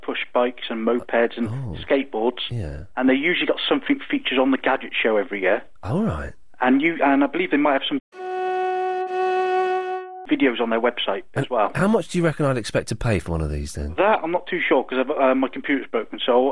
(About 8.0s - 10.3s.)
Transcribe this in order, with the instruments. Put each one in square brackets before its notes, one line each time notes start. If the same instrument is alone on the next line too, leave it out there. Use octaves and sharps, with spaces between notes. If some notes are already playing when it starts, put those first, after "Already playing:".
[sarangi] F#4
F#4